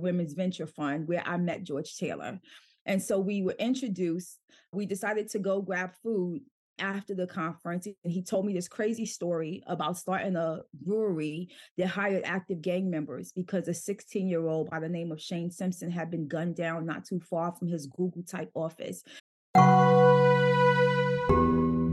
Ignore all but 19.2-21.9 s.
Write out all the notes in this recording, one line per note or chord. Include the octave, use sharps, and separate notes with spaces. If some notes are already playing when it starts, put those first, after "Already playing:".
C#3 F#3 B4 F#5 C#6
E2 G4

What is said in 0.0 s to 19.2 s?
Women's Venture Fund, where I met George Taylor. And so we were introduced. We decided to go grab food after the conference and he told me this crazy story about starting a brewery that hired active gang members because a 16 year old by the name of Shane Simpson had been gunned down not too far from his Google type office.